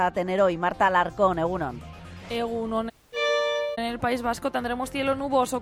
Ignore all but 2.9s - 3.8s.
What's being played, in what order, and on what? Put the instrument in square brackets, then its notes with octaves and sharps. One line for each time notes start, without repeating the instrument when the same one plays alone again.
[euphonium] A#4 [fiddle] D5